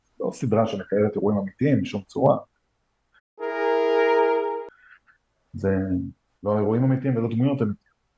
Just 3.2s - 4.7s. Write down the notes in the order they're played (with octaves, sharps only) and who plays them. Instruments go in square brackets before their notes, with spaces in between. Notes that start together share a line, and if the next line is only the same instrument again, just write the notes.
[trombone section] E4 G#4 A#4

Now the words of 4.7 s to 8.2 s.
זה לא אירועים אמיתיים ולא דמויות אמיתיים.